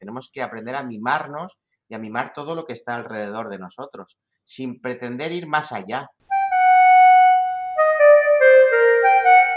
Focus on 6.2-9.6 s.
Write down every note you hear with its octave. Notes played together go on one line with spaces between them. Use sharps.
G5
F#5
D#5
D5
D5
C5
A#4
G5
F#5